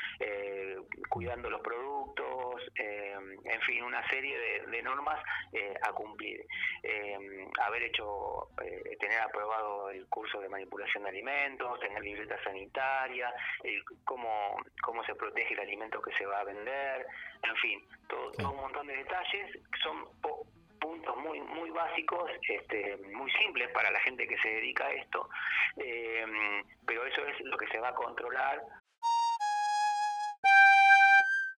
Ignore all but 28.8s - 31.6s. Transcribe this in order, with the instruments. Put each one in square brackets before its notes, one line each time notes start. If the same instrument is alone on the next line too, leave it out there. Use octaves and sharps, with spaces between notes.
[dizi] A#5
G#5
[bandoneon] G5 [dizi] G6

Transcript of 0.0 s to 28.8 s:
Eh, cuidando los productos, eh, en fin, una serie de, de normas eh, a cumplir. Haber hecho, eh, tener aprobado el curso de manipulación de alimentos, tener libreta sanitaria, el cómo, cómo se protege el alimento que se va a vender, en fin, todo, todo un montón de detalles son po- puntos muy muy básicos, este, muy simples para la gente que se dedica a esto, eh, pero eso es lo que se va a controlar